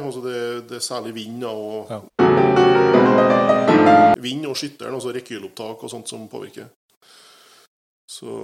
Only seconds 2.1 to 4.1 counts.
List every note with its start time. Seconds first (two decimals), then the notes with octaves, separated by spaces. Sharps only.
2.19 E2 C#3 F#3 A3 F#4
2.37 G4
2.56 F#4
2.75 A#4
2.93 B2 G#3 C4 D#4 B4
3.05 C5
3.18 D#5
3.30 D5
3.49 D#5
3.67 G#2 F3 A3 D4 E5
3.86 F5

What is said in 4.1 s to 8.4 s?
vind og skytteren, altså rekylopptak og sånt som påvirker. Så,